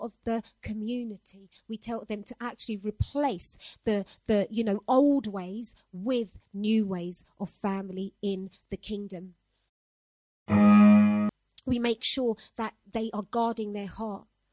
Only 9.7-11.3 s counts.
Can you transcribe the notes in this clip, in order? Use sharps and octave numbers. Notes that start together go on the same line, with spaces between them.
G#2